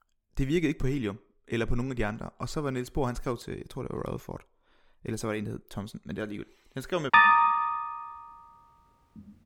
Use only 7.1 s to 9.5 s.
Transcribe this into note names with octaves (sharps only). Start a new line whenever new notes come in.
A#5 D6 D#6 A6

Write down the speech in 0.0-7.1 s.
Det virkede ikke på helium, eller på nogen af de andre. Og så var Niels Bohr, han skrev til, jeg tror det var Rutherford, eller så var det en, der hed Thomson, men det er lige Han skrev med